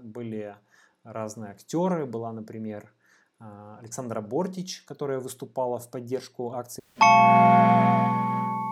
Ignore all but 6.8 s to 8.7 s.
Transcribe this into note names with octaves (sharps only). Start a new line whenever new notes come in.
B2 F#3 G#3 F5 A5 C#6 C#7